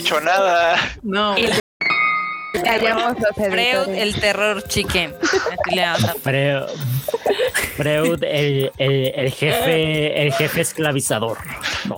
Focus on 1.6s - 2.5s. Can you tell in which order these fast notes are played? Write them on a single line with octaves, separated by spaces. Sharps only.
C#7 C7 D#6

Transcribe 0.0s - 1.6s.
hecho nada. No. El